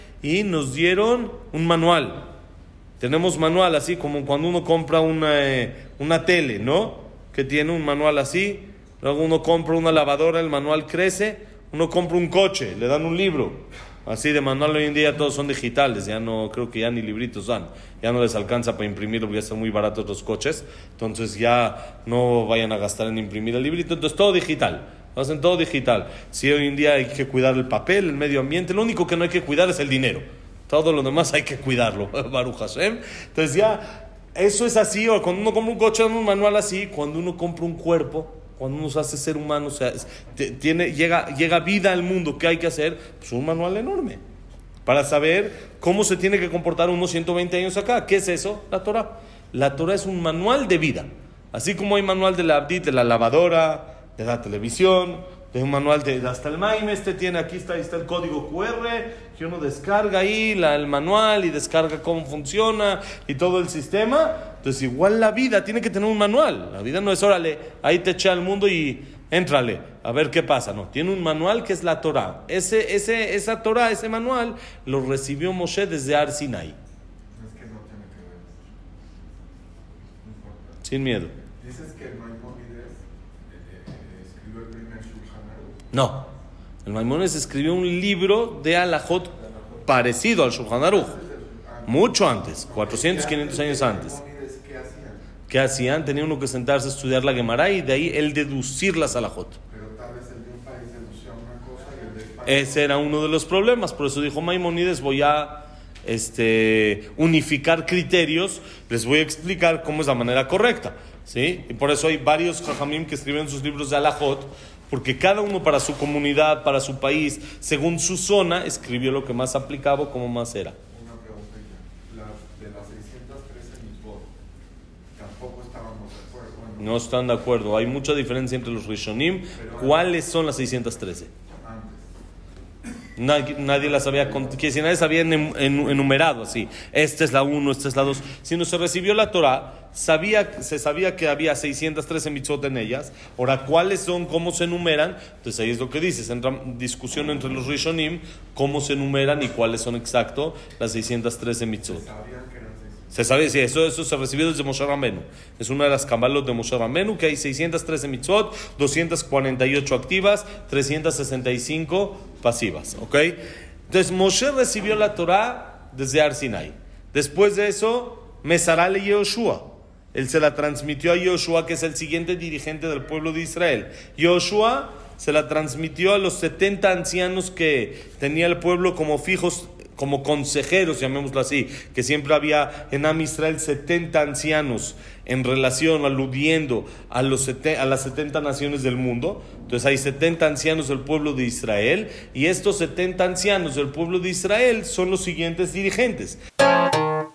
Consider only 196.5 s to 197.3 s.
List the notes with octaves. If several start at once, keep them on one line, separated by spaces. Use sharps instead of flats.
F3 A3 C#4
D#3